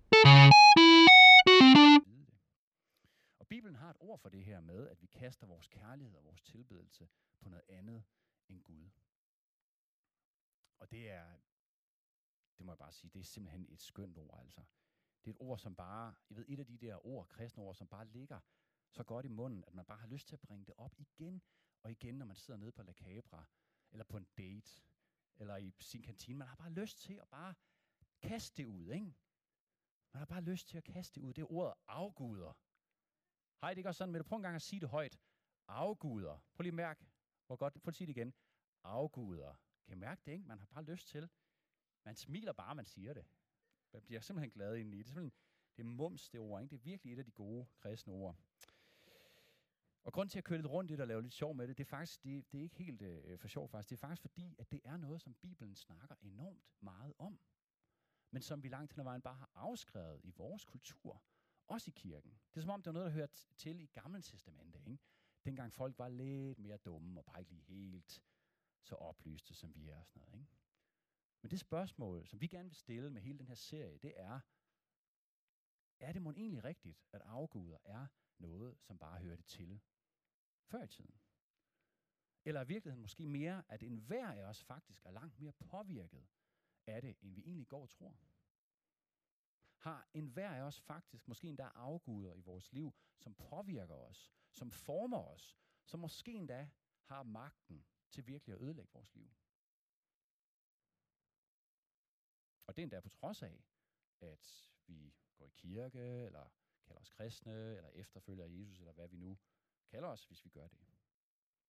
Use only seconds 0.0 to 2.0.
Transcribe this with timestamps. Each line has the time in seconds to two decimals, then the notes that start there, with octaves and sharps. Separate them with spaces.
0.13 A4
0.25 C#3
0.51 G#5
0.77 E4
1.07 F#5
1.47 F#4
1.60 C4
1.76 D4